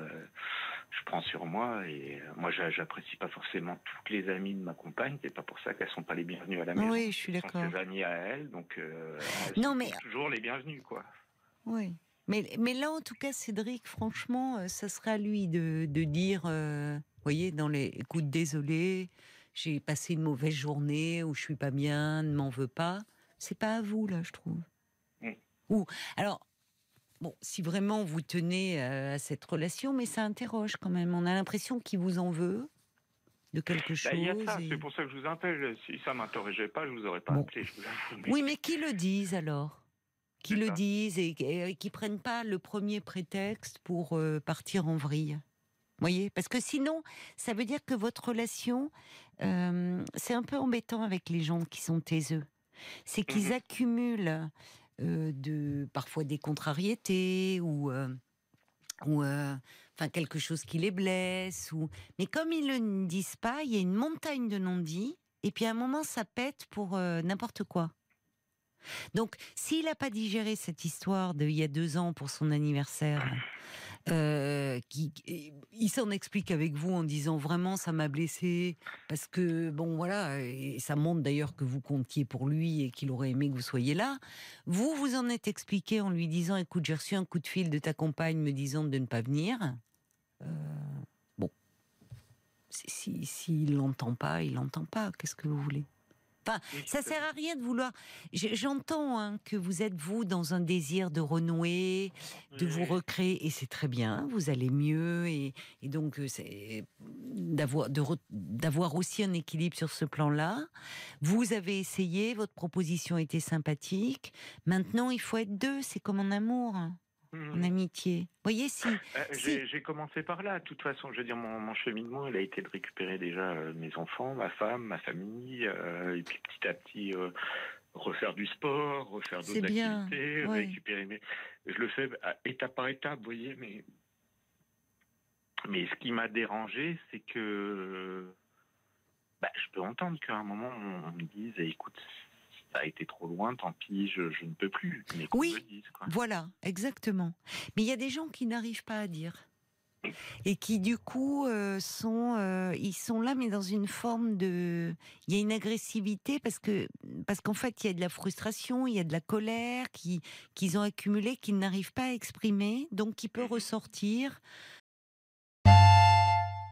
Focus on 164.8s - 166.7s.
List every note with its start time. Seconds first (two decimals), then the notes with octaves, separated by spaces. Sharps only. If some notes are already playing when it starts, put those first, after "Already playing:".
165.66 G2 F5 A5